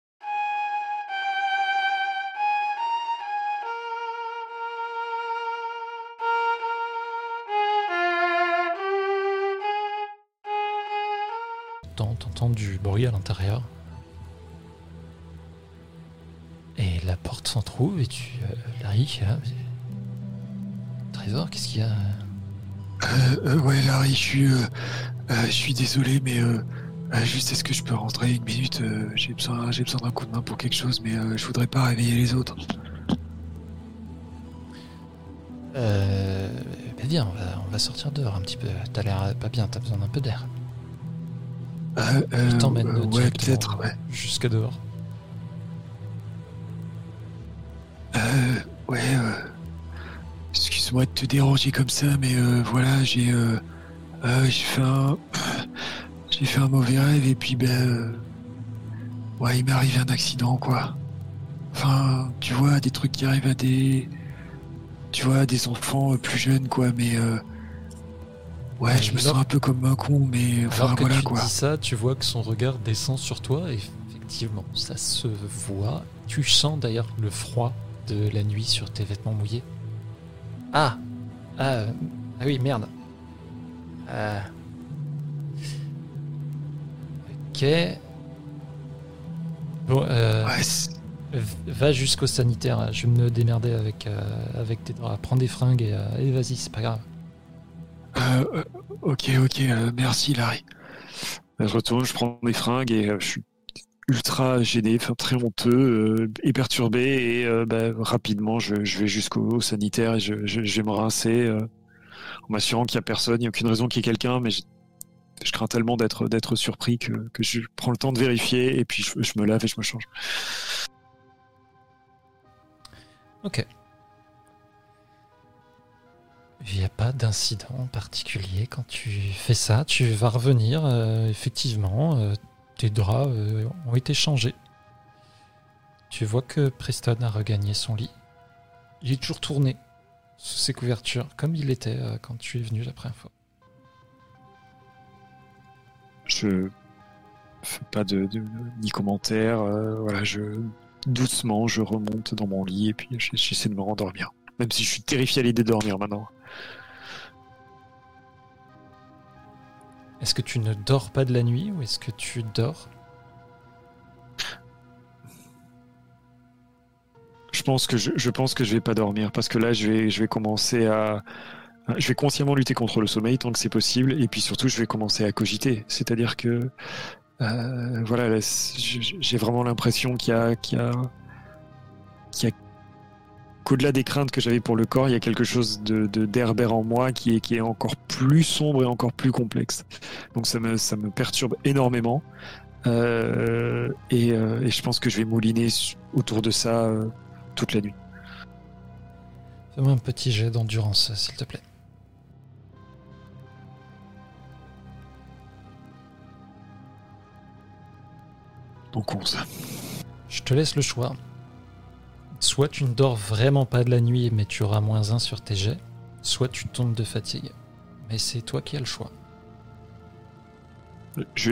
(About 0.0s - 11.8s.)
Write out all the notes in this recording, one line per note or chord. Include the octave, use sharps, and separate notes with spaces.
G#5
G5
G#5
A#5
G#5
A#4
A#4
A#4
A#4
G#4
F4
G4
G#4
G#4
G#4
A#4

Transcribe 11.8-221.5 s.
de temps, t'entends du bruit à l'intérieur. Et la porte s'entrouvre et tu... euh, Larry, là, mais- Trésor, qu'est-ce qu'il y a? Euh, euh, ouais, Larry, je suis, euh, euh, je suis désolé, mais euh, euh, juste est-ce que je peux rentrer une minute? Euh, J'ai besoin, j'ai besoin d'un coup de main pour quelque chose, mais euh, je voudrais pas réveiller les autres. Euh... Ben viens, on va, on va sortir dehors un petit peu. T'as l'air pas bien, t'as besoin d'un peu d'air. Euh, euh, Je t'emmène euh, ouais, peut-être, ouais. Jusque dehors. Euh, ouais, euh, excuse-moi de te déranger comme ça, mais euh, voilà, j'ai euh, j'ai fait un j'ai fait un mauvais rêve et puis ben ouais, il m'est arrivé un accident quoi. Enfin, tu vois, des trucs qui arrivent à des tu vois, des enfants euh, plus jeunes quoi, mais euh, ouais, je me sens un peu comme un con, mais enfin Alors que voilà tu quoi. dis ça, tu vois que son regard descend sur toi et effectivement, ça se voit. Tu sens d'ailleurs le froid de la nuit sur tes vêtements mouillés. Ah Ah, euh, ah oui, merde. Ah. Ok. Bon, euh, Ouais, va jusqu'au sanitaire. Je vais me démerder avec, euh, avec tes draps. Prends des fringues et, euh, vas-y, c'est pas grave. Euh, euh, ok, ok, euh, merci Larry. Je retourne, je prends mes fringues et je suis ultra gêné, très honteux et perturbé et bah, rapidement je, vais jusqu'au au sanitaire et je, vais me rincer en m'assurant qu'il n'y a personne, il n'y a aucune raison qu'il y ait quelqu'un, mais je, crains tellement d'être surpris que, je prends le temps de vérifier et puis je me lave et je me change. Ok. Il n'y a pas d'incident particulier quand tu fais ça. Tu vas revenir, euh, effectivement, euh, tes draps euh, ont été changés. Tu vois que Preston a regagné son lit. Il est toujours tourné sous ses couvertures, comme il était quand tu es venu la première fois. Je fais pas de, de- ni commentaire, voilà, je doucement je remonte dans mon lit et puis j'essaie de me rendormir. Même si je suis terrifié à l'idée de dormir maintenant. Est-ce que tu ne dors pas de la nuit ou est-ce que tu dors? Je pense que je, je pense que je vais pas dormir parce que là je vais je vais commencer à je vais consciemment lutter contre le sommeil tant que c'est possible et puis surtout je vais commencer à cogiter. C'est-à-dire que euh, voilà j'ai vraiment l'impression qu'il y a qu'il y a qu'il y a qu'au-delà des craintes que j'avais pour le corps, il y a quelque chose d'herbert en moi qui est qui est encore plus sombre et encore plus complexe. Donc ça me ça me perturbe énormément. Euh, et, euh, et je pense que je vais mouliner autour de ça toute la nuit. Fais-moi un petit jet d'endurance, s'il te plaît. Donc 11. Je te laisse le choix. Soit tu ne dors vraiment pas de la nuit, mais tu auras moins 1 sur tes jets, soit tu tombes de fatigue. Mais c'est toi qui as le choix. Je